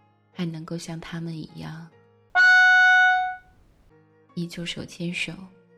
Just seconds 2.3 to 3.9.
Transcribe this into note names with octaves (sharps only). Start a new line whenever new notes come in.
F#5